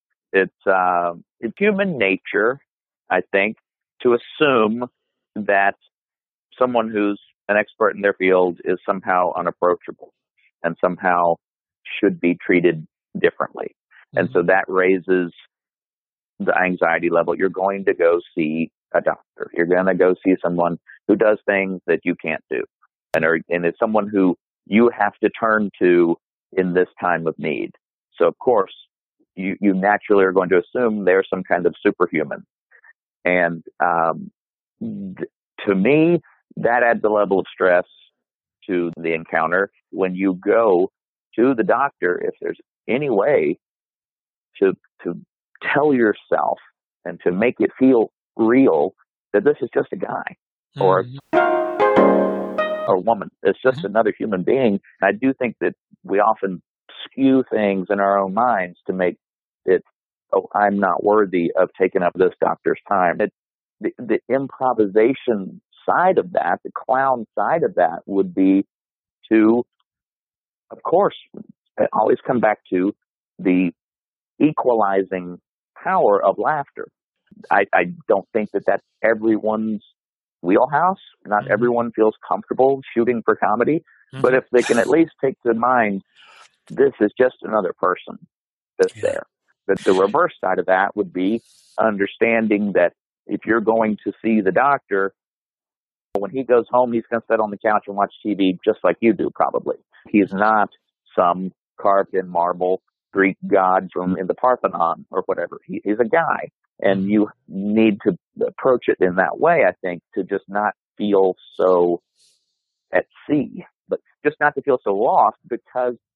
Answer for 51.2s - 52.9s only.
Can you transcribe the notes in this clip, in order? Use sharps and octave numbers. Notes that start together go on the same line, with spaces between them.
D#4 F4 F#4 F5
G#4 C5
G3 A#3 C#4 D#4 F4 C5
D#5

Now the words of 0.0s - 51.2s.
it's uh, it's human nature, I think, to assume that someone who's an expert in their field is somehow unapproachable and somehow should be treated differently. Mm-hmm. And so that raises the anxiety level. You're going to go see a doctor. You're going to go see someone who does things that you can't do. And, are, and it's someone who you have to turn to in this time of need. So of course, you, you naturally are going to assume they're some kind of superhuman. And um, to me, that adds a level of stress to the encounter. When you go to the doctor, if there's any way to to tell yourself and to make it feel real that this is just a guy or Mhm.